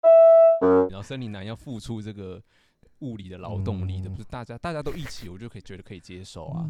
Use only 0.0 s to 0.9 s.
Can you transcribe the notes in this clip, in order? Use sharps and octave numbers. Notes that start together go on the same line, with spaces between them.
E5
F#2